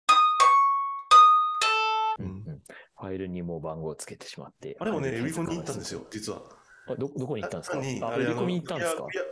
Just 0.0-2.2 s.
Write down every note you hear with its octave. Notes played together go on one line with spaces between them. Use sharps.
D#6
C#6
D#6
A4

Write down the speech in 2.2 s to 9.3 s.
うんうんうん、ファイルにもう番号をつけてしまって。あれもね、れ売り込みに行ったんですよ、実は。あど、どこに行ったんですかあ、売り込みに行ったんですか？